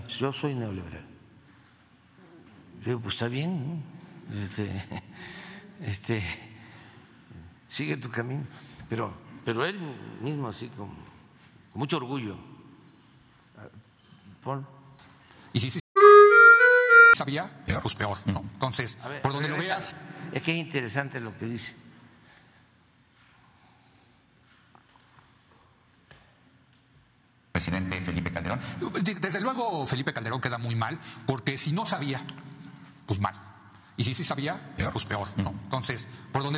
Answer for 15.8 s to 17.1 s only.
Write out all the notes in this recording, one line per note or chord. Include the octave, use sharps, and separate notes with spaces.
G4
G#4
A#4
B4
A#4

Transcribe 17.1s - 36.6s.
sabía, pues peor. No. Entonces, ver, por donde lo veas, Es que es interesante lo que dice. Presidente Felipe Calderón. desde luego Felipe Calderón queda muy mal, porque si no sabía, pues mal. Y si sí sabía, pues peor. No. Entonces, por donde